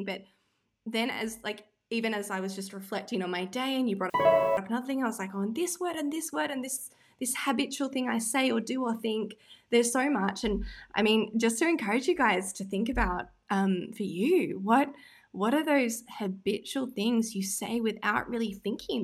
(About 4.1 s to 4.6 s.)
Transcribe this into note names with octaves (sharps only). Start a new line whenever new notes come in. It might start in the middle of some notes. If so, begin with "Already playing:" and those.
B5
C#5
E5